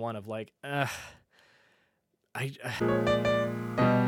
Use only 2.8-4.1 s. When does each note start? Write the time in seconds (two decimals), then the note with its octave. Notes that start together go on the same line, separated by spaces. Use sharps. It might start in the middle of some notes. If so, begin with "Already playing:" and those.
Already playing: A#2 F3 G#3
2.88 C#5
3.07 D5
3.25 D5
3.78 B2 G3 D#5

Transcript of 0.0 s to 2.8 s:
one of like, uh, I